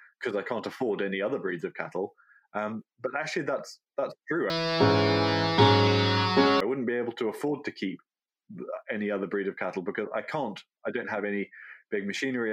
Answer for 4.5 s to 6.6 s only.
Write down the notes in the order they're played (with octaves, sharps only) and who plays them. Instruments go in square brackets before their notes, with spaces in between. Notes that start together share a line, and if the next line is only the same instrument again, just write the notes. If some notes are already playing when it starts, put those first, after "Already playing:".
Already playing: [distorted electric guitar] E3
[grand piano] G#2 G#3 C#4
[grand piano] G#2 G#3 C#4 [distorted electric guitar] F#3
[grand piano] G#3 C#4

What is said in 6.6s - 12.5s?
I wouldn't be able to afford to keep any other breed of cattle because I can't. I don't have any big machinery.